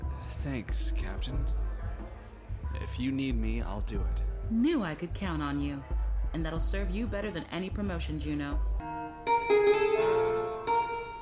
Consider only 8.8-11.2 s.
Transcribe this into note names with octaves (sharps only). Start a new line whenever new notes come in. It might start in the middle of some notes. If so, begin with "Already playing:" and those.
Already playing: D#3 A#3
A#4
G#4
G#4
A4
A#2 F3 A3
A#4